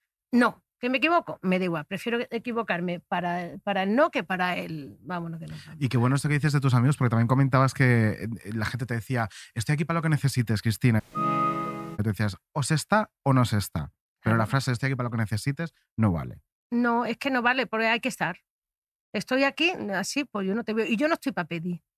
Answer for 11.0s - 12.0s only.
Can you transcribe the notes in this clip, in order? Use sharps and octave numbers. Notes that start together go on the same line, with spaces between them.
C#3 E3 G#3 D#6